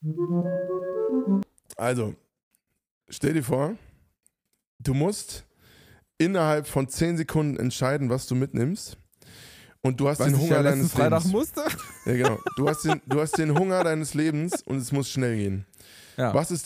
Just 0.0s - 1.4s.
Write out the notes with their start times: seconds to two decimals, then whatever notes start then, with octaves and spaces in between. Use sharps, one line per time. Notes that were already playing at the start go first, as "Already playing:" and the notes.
0.02 D#3
0.16 F4
0.29 F3
0.43 C#5
0.68 F#4
0.80 C#5
0.94 A4
1.10 C4
1.26 G3